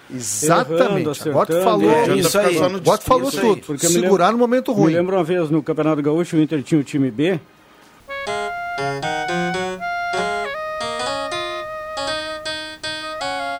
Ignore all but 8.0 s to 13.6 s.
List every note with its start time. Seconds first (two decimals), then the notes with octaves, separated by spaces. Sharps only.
8.09 C#5
8.27 G#3 F5
8.78 C#3
9.03 D#3 F#5
9.29 F3
9.54 F#3
9.80 F5
10.13 F#3
10.17 G#3
10.45 C#5
10.55 D#5
10.81 A#3
11.00 B3
11.06 C#4
11.32 F4
11.97 C#4
12.07 D#4
12.46 D#4
12.84 D#4
13.02 D#5
13.21 C#4 F#5
13.40 F5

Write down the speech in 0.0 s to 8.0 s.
Exatamente. acertando. falou, É, isso aí. Tu falou Isso aí. tudo. Porque eu me Segurar lembro- no momento Me ruim. lembro uma vez no Campeonato Gaúcho, o Inter tinha o time B,